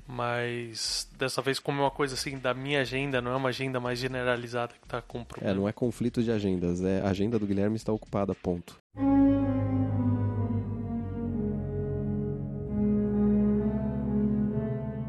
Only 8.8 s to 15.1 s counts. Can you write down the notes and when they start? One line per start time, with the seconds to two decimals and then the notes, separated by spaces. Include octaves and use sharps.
8.96 G#1 G2 C#4
9.42 C4
9.88 B3
10.35 A#3
10.81 G1 F#2 C#3 A#3
11.27 G#3
12.66 C#2 B2 G#3
13.12 G#3
13.59 A3
14.05 G#3
14.51 D2 C3 A3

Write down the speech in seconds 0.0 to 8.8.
Mas dessa vez, como é uma coisa assim da minha agenda, não é uma agenda mais generalizada que tá com É, problema. não é conflito de agendas, é a agenda do Guilherme está ocupada, ponto.